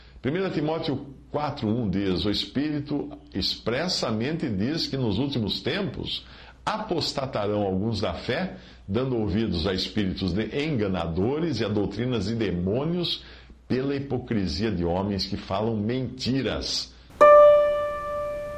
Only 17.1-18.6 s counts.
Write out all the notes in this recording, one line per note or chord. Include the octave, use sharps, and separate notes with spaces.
D5